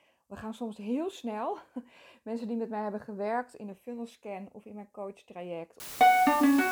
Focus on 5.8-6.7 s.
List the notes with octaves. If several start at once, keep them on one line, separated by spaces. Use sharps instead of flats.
F#5
D4
C#4
F#4